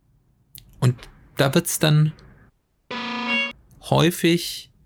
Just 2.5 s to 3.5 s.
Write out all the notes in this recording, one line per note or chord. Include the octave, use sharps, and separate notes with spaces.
A#3 B4
C#5